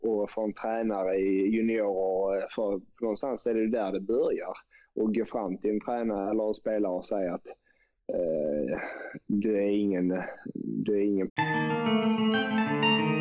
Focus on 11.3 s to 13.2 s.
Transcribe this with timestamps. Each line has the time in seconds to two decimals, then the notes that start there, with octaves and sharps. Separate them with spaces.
11.38 D#3 A5
11.54 A#3
11.70 A#3
11.86 A3
12.02 A3
12.18 A3
12.34 C4 G5
12.51 A3
12.58 A5
12.66 D3
12.82 A3 A#5
12.98 D#3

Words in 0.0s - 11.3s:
och för en tränare i juniorer, eh, för någonstans är det där det börjar. Och gå fram till en tränare eller en spelare och säga att eh, du, är ingen, du är ingen